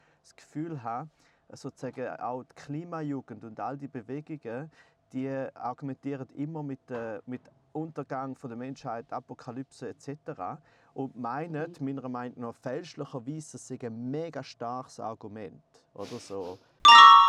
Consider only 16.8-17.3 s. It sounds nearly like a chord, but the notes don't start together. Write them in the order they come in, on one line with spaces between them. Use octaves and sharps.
D6 A#5 A#6 E6 C#6